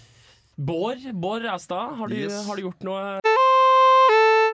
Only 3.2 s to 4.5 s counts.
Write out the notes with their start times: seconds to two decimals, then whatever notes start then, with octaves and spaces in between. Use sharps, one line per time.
3.25 A4
3.36 C5
4.09 A4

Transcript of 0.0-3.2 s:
Bård, Bård Ræstad, har, du- Yes. har du gjort noe